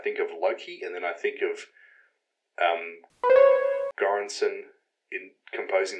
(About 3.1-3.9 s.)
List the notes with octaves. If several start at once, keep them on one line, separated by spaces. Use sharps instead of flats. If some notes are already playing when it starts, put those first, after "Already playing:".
B4
C5
C#5